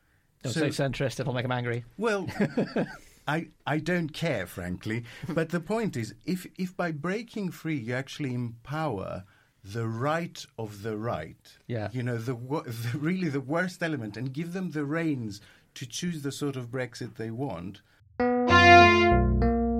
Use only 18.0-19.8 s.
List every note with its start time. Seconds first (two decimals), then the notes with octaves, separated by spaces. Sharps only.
18.20 B3
18.50 F#2 F4
18.80 A3
19.11 B1
19.42 A#3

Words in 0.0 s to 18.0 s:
Don't so, say centrist, it'll make them angry. Well, I, I don't care, frankly. but the point is, if, if by breaking free you actually empower the right of the right. Yeah. You know, the, the, really the worst element and give them the reins to choose the sort of Brexit they want,